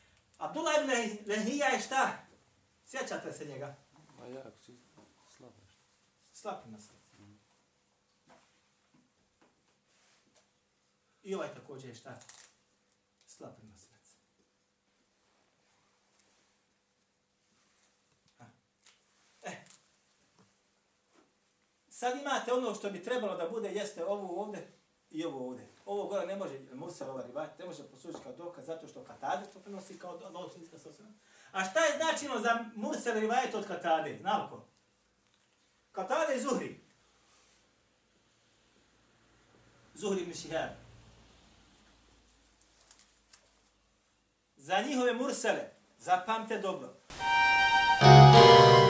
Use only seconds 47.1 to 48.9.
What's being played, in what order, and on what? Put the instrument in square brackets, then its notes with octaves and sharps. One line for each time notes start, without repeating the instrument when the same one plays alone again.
[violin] G5 A#5
[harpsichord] C#2 F#4 [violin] G#4 F#5
[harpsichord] B2 G3 A#3 [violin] B5 C6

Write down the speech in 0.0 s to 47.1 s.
Abdullah ibn Lehija je šta? Sjećate se njega? Ma jako si slabo. Slapi na srce. I ovaj također je šta? Slab prenosilac. Ha. Eh. Sad imate ono što bi trebalo da bude, jeste ovo ovde i ovo ovde. Ovo gore ne može, Musa ova rivajt, ne može poslužiti kao dokaz zato što Katade to prenosi kao dolčinska sinjska sosana. A šta je značino za Musa rivajt od Katade? Znamo ko? Katade i Zuhri. Zuhri ibn Šihar. Za njihove mursele, zapamte dobro,